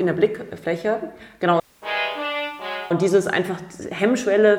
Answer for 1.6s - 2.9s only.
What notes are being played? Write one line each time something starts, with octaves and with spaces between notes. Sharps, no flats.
D#3 E3 G3 G#3
D4
F#3 G#3